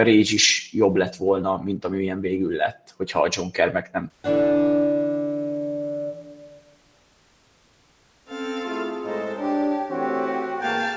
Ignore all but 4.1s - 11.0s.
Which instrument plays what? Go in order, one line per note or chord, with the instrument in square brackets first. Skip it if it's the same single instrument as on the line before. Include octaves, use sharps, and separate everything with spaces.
[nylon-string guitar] D3 E3 D4 F#5
[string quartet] C4 A4 F5 [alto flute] C#4
[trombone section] A3 E4 F4 [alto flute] G#4
[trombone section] A2 G#3 D#4 [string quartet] A4 C5
[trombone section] D4 [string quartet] G4 [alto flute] C#5
[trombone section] E3 A3 C4 [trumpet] F#4 [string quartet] G4
[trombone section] G#2 E3 A#3 [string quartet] G#4 F5 A5 [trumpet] G5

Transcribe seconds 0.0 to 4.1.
Rage is jobb lett volna, mint ami ilyen végül lett, hogyha a John Kermek nem